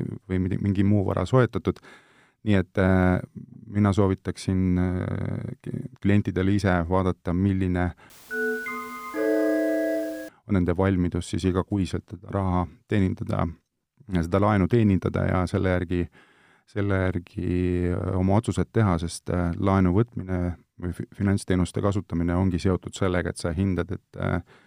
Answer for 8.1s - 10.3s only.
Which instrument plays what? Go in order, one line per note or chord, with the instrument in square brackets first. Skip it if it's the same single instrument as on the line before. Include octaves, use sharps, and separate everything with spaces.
[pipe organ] B3 A4 [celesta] F#6
[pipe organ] C6 [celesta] D#6 C7
[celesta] D#4 A4 C#5 [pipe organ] C5 E5 G#6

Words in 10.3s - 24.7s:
on nende valmidus siis igakuiselt raha teenindada, seda laenu teenindada ja selle järgi äh, selle järgi äh, oma otsused teha, sest äh, laenu võtmine või finantsteenuste kasutamine ongi seotud sellega, et sa hindad, et äh,